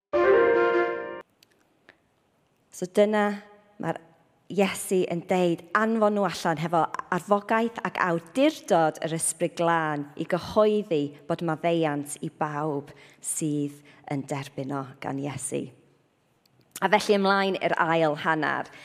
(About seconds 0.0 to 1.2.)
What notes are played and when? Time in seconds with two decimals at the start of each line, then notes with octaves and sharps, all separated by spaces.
0.13 F4 D5
0.23 G4 C5
0.33 F4 A#4
0.43 C5
0.53 F4
0.73 F4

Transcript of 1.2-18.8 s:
So dyna mae'r Iesu yn deud anfon nhw allan hefo arfogaeth ac awdurdod yr ysbryd glân i gyhoeddi bod maddeiant i bawb sydd yn derbyn o gan Iesu. A felly ymlaen i'r ail hanner,